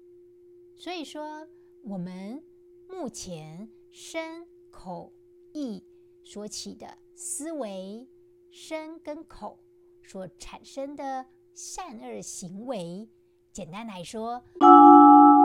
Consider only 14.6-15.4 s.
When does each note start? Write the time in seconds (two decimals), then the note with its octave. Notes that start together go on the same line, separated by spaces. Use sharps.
14.61 D4 F4 F#5 G#5 E6